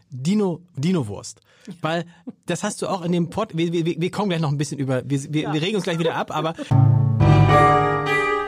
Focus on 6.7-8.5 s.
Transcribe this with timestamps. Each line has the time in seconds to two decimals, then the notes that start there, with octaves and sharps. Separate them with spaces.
6.71 A2 C#3
7.20 G#1 D3 D#3 G3 E4 F#4
7.49 A#3 D4 G#4 F#5 D6 A#6
8.06 G4 G#4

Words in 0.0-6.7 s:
Dino, Dino-Wurst. Weil das hast du auch in dem Pod, wir, wir, wir kommen gleich noch ein bisschen über, wir, wir, ja. wir regen uns gleich wieder ab, aber